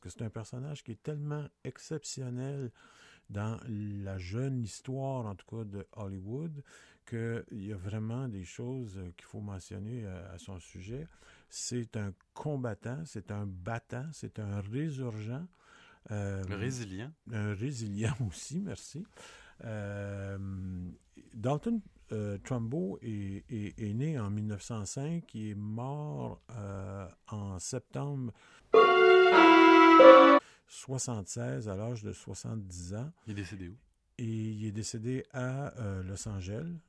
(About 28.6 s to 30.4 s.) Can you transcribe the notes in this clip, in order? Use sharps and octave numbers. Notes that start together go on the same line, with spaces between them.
F#4 A4 F5 C#6
E4
C#4 C5 D5 F#5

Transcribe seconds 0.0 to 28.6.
que c'est un personnage qui est tellement exceptionnel dans la jeune histoire, en tout cas de Hollywood, qu'il y a vraiment des choses qu'il faut mentionner à, son sujet. C'est un combattant, c'est un battant, c'est un résurgent. Euh, résilient. Un résilient aussi, merci. Euh, Dalton euh, Trumbo est, est, est, né en 1905, il est mort euh, en septembre